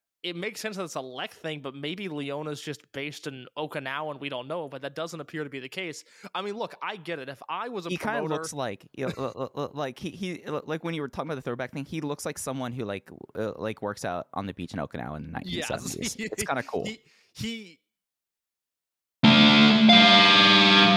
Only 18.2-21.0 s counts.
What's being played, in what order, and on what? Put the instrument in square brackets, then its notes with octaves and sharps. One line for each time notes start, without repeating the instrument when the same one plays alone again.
[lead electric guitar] A3 D4
G3 F5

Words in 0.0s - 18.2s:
it makes sense that it's a Lek thing, but maybe Leona's just based in Okinawa and we don't know, but that doesn't appear to be the case. I mean, look, I get it. If I was a he kind of looks like you know, like he he like when you were talking about the throwback thing, he looks like someone who like uh, like works out on the beach in Okinawa in the 1970s. Yes. it's kind of cool. he, he